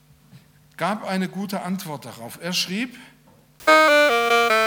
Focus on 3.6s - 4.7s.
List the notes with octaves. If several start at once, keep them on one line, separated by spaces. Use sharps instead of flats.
D#4
D4
A#3
A#3
A3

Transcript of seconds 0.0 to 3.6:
gab eine gute Antwort darauf. Er schrieb,